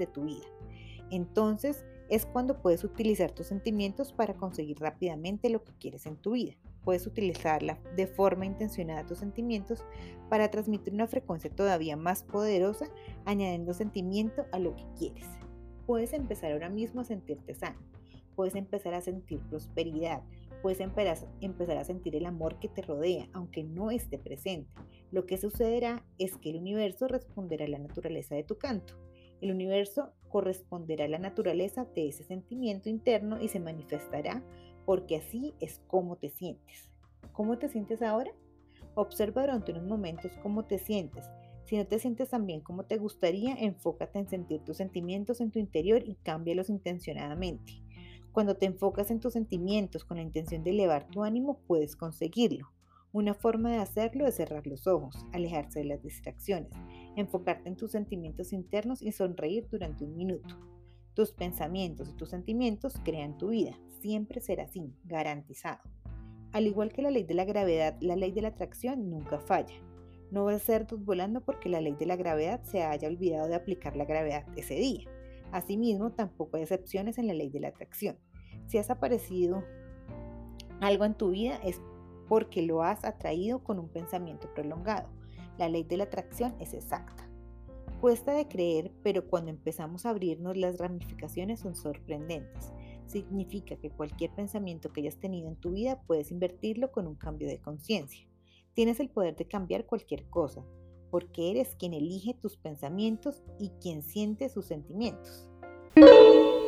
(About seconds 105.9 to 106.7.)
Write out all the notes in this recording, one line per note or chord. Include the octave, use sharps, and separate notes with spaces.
D#4
C#5
B4
A4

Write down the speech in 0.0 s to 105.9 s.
de tu vida. Entonces es cuando puedes utilizar tus sentimientos para conseguir rápidamente lo que quieres en tu vida. Puedes utilizarla de forma intencionada tus sentimientos para transmitir una frecuencia todavía más poderosa, añadiendo sentimiento a lo que quieres. Puedes empezar ahora mismo a sentirte sano. Puedes empezar a sentir prosperidad, puedes empezar a sentir el amor que te rodea, aunque no esté presente. Lo que sucederá es que el universo responderá a la naturaleza de tu canto. El universo corresponderá a la naturaleza de ese sentimiento interno y se manifestará porque así es como te sientes. ¿Cómo te sientes ahora? Observa durante unos momentos cómo te sientes. Si no te sientes tan bien como te gustaría, enfócate en sentir tus sentimientos en tu interior y cámbialos intencionadamente. Cuando te enfocas en tus sentimientos con la intención de elevar tu ánimo, puedes conseguirlo. Una forma de hacerlo es cerrar los ojos, alejarse de las distracciones, enfocarte en tus sentimientos internos y sonreír durante un minuto. Tus pensamientos y tus sentimientos crean tu vida. Siempre será así, garantizado. Al igual que la ley de la gravedad, la ley de la atracción nunca falla. No a ser volando porque la ley de la gravedad se haya olvidado de aplicar la gravedad ese día. Asimismo, tampoco hay excepciones en la ley de la atracción. Si has aparecido algo en tu vida es porque lo has atraído con un pensamiento prolongado. La ley de la atracción es exacta. Cuesta de creer, pero cuando empezamos a abrirnos las ramificaciones son sorprendentes. Significa que cualquier pensamiento que hayas tenido en tu vida puedes invertirlo con un cambio de conciencia. Tienes el poder de cambiar cualquier cosa, porque eres quien elige tus pensamientos y quien siente sus sentimientos.